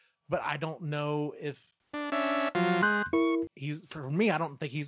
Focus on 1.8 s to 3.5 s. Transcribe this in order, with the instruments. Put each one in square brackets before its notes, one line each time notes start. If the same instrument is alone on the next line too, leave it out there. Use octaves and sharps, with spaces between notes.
[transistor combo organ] D4
C#4 D4 E5
F3 F#3 F4
[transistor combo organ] G#3 [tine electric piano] C6 F#6 G6
[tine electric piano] E4 A#4 [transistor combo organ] C#6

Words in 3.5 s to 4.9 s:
he's for me. I don't think he's